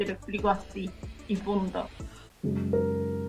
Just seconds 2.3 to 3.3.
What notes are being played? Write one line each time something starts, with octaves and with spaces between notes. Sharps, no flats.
F#2 C#3 G#3
A#4